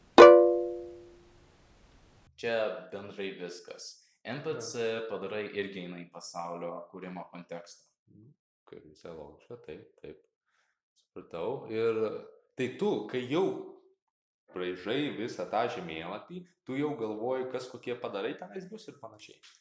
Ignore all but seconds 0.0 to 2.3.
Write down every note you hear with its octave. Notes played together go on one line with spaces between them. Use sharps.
F4 B4 D5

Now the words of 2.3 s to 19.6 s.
Čia bendrai viskas. NPC padarai irgi eina į pasaulio kūrimo kontekstą. Visai logiška, taip, taip. Supratau. Ir tai tu, kai jau braižai visą tą žemėlapį, tu jau galvoji, kas kokie padarai tenais bus ir panašiai.